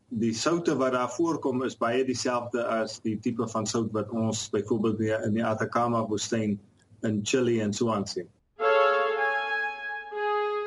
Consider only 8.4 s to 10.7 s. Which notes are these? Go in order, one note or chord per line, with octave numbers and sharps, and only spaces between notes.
G#4 A4 C#5 F5
G#5
G#4